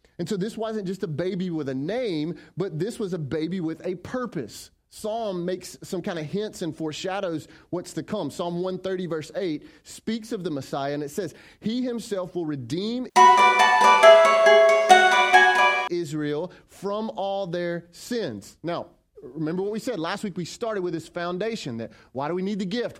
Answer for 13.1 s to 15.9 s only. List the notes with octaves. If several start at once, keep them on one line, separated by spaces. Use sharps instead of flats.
F#4 B5
B4 D5
F#4 A5
B4 D5
G#4 E5
C#5
G#4
C#5
F#4 F#5
B4 D5
F#4 G#5
B4 D5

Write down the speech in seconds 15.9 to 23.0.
Israel from all their sins. Now, remember what we said last week? We started with this foundation that why do we need the gift?